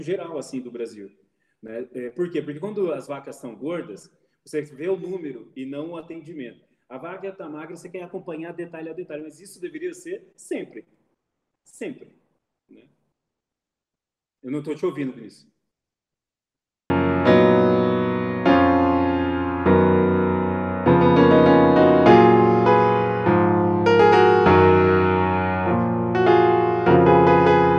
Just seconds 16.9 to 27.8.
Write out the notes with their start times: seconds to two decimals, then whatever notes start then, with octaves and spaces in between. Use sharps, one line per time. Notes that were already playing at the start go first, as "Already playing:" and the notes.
Already playing: F#2 C#3 F3 A#3 C#4
17.25 A#2 F#3 B3 D#4
18.46 F2 F3 C#4 F4
19.66 F#2 D#3 F#3 B3
20.86 F2 C#3 F3 B3
21.01 B3
21.16 A#3 C#4
21.31 B3 D#4
21.46 C#4 F4
21.76 D#4 F#4
22.06 A#2 F#3 F4 G#4
22.66 G#4 B4
23.26 G#2 F3
23.86 A#4
23.99 G#4
24.12 F#4 A#4
24.46 F#2 D#3 F#3
25.66 A#2 F3
26.15 F#4
26.26 F4 G#4
26.86 F2 C#3 F3 F#4 A#4
27.06 G#4 B4
27.27 G#4 B4
27.46 G#4 B4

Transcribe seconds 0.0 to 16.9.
geral, assim, do Brasil. Né? É, por quê? Porque quando as vacas são gordas, você vê o número e não o atendimento. A vaca está magra, você quer acompanhar detalhe a detalhe, mas isso deveria ser sempre. Sempre. Né? Eu não estou te ouvindo, Vinícius.